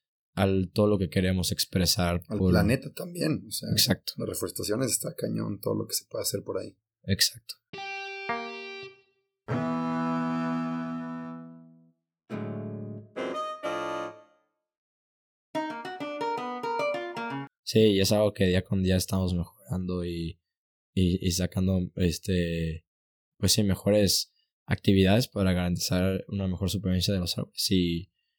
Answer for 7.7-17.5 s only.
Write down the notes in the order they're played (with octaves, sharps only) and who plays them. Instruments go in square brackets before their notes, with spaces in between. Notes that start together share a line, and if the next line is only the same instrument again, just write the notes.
[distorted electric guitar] G4 G5
[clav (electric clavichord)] A#3
[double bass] E3 B3
[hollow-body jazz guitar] A2 D3 F#3 G#3 A3 E4
[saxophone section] F#2 A#2 E3 F#3 G#3 C4
D#5
A2 F3 D4 D#5
[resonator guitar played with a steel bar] D#4
A#3
F#4
D4
A#4
B3
A#4
D5
F4
A#3
C#3